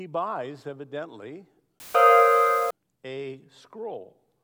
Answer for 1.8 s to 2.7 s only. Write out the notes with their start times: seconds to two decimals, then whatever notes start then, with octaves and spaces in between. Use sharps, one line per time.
1.94 A#4 C5 C#5 F5 D#6 E6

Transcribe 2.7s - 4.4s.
a scroll